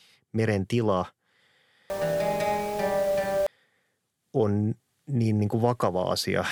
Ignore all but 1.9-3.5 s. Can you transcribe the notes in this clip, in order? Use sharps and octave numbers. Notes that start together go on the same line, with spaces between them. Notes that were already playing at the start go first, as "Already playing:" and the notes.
Already playing: G3 A#3
E3
G#3
G#3
G3
G3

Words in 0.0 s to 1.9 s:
meren tila